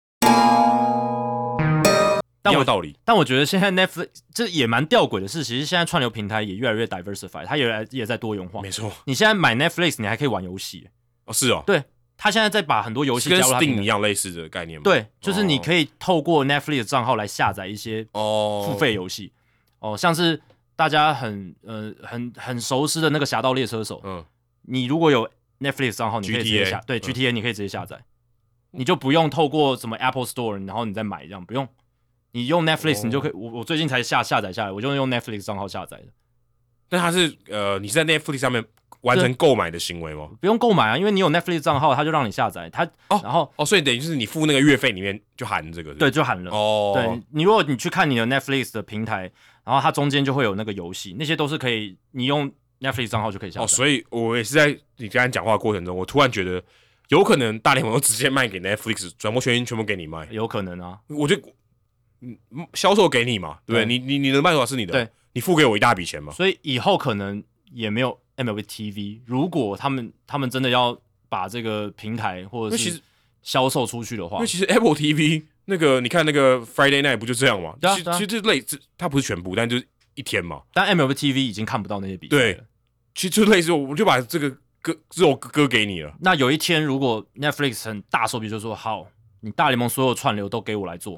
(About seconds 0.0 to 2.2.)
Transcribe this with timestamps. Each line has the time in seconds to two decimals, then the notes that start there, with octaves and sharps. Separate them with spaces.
0.22 B2 A#3 G#5
1.59 D#3
1.85 G3 D#5